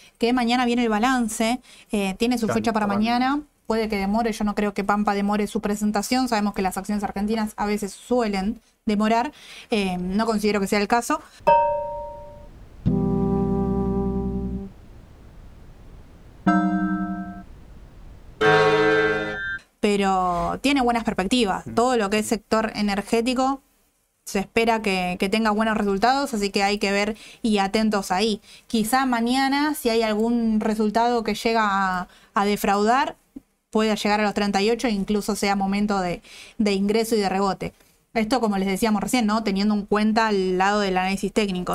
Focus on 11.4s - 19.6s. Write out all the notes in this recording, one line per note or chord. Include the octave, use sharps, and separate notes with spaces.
C#5 D5 A#5
B1 E3 G3 B3
F#3 G3 D#4 F5 E6 G6
G#2 D#3 A4 F6 G6 A6